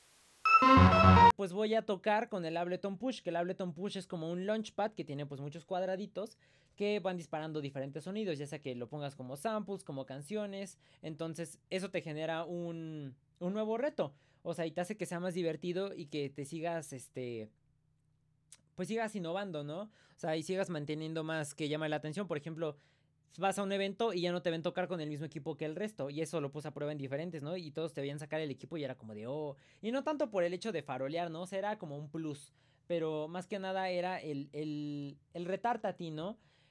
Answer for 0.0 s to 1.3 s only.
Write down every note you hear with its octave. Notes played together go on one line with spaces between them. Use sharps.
E6
C4
F#2
E5
F#2
A#4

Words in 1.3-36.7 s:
Pues voy a tocar con el Ableton Push, que el Ableton Push es como un launchpad que tiene pues muchos cuadraditos que van disparando diferentes sonidos, ya sea que lo pongas como samples, como canciones. Entonces eso te genera un, un nuevo reto. O sea, y te hace que sea más divertido y que te sigas, este, pues sigas innovando, ¿no? O sea, y sigas manteniendo más que llama la atención. Por ejemplo, vas a un evento y ya no te ven tocar con el mismo equipo que el resto. Y eso lo puse a prueba en diferentes, ¿no? Y todos te veían sacar el equipo y era como de, oh. Y no tanto por el hecho de farolear, ¿no? O sea, era como un plus. Pero más que nada era el, el, el a ti, ¿no?